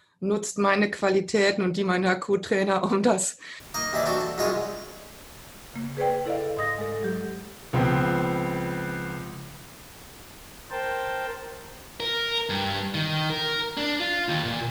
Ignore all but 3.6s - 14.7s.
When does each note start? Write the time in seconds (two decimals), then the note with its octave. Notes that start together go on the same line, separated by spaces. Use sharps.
3.74 A#3 D#4 D#5
3.93 D#2 D#3 E3 E4 D5
4.06 C4 D4 F#4 A4
4.21 A5
4.38 C2 F#2 G#3 F4 C#5 D#6
5.74 C#3 A#3
5.97 G#4 B4 C5 D5 G5
6.26 E4 A4 D5 D#5 F5
6.57 G#2 D#5 D#6 A#6
6.79 G#3 A4
7.03 F#3 G4
7.73 C#2 F3 B3 C4
10.71 A#4 C5 G5 A5
12.00 A#4
12.49 G2
12.94 D#3
13.30 A#4
13.77 D4
14.00 F4
14.28 D#2
14.45 A#2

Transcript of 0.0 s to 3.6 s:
nutzt meine Qualitäten und die meiner Co-Trainer, um das